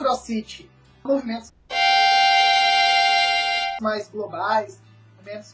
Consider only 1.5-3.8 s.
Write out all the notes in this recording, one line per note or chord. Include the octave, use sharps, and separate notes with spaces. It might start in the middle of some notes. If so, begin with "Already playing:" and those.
F5 G5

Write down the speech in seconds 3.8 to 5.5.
mais globais, movimentos